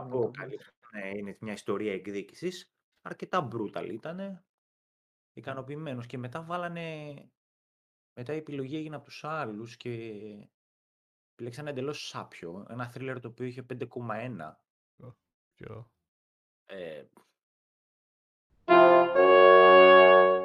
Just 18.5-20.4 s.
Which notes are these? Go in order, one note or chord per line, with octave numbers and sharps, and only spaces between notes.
C3 F3 E4 F4
F#2 C#5